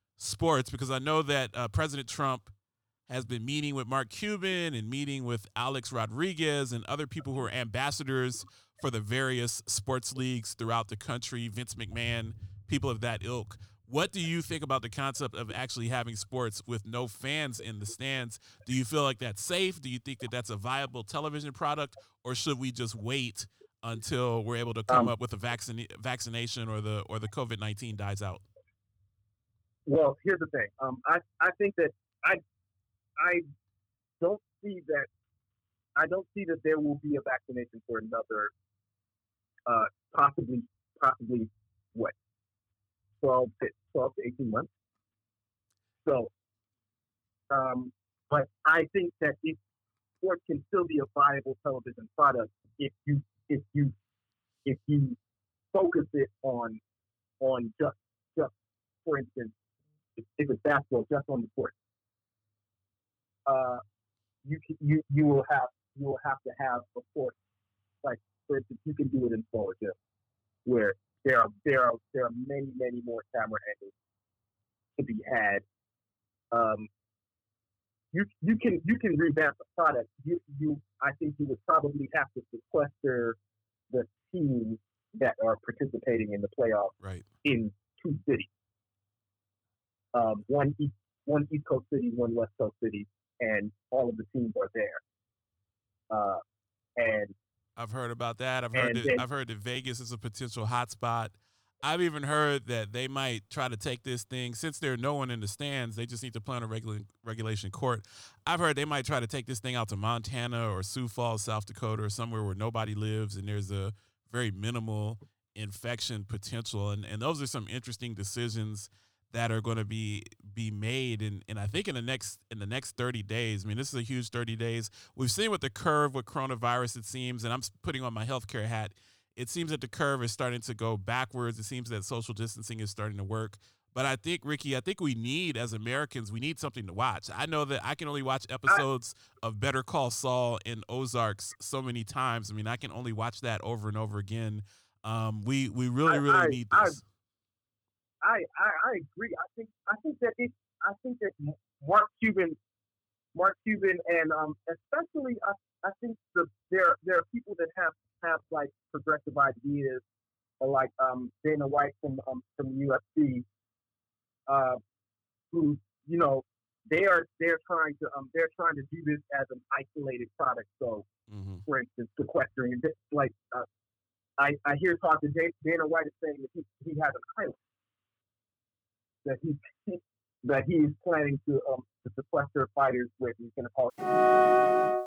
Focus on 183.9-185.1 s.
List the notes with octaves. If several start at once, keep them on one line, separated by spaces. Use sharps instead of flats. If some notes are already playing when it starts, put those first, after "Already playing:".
F#4 D#5